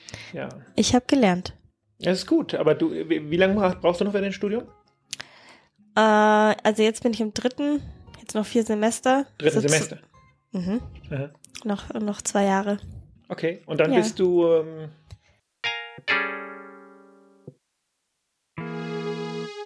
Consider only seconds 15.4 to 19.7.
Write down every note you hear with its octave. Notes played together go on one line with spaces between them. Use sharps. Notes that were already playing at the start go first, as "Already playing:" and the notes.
A#4 F5 G#5 A#5
G3 C#4 G#4 A4 D5
E3 A#3 G#4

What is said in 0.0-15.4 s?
Ja. ich habe gelernt. Das ist gut, aber du, wie, wie lange brauch- brauchst du noch für dein Studium? Äh, also jetzt bin ich im dritten, jetzt noch vier Semester. Dritten Also Semester. Mhm. Aha. Noch, noch zwei Jahre. Okay, und dann Ja. bist du ähm,